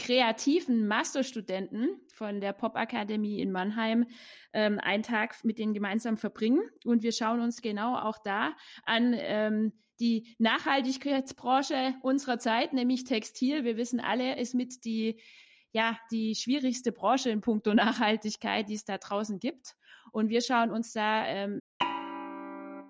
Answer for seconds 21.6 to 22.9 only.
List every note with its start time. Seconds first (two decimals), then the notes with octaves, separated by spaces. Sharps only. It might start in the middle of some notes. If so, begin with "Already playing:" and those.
21.81 G3 C#4 E4 G#5 A#5 B5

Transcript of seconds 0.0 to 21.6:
kreativen Masterstudenten von der Popakademie in Mannheim ähm, einen Tag mit denen gemeinsam verbringen. Und wir schauen uns genau auch da an ähm, die Nachhaltigkeitsbranche unserer Zeit, nämlich Textil. Wir wissen alle, ist mit die ja, die schwierigste Branche in puncto Nachhaltigkeit, die es da draußen gibt. Und wir schauen uns da ähm,